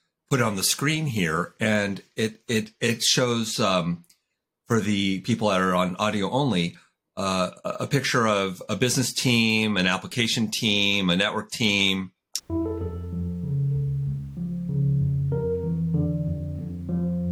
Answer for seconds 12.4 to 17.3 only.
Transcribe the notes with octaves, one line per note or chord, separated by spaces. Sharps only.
F2 E4
A4
F2 A4
F3
C#3
C#2
C#2
F3
C#3
F2
F2 A#4
E3
D3
F2
F2
F3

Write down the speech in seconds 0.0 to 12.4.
put on the screen here, and it it it shows um, for the people that are on audio only uh, a picture of a business team, an application team, a network team,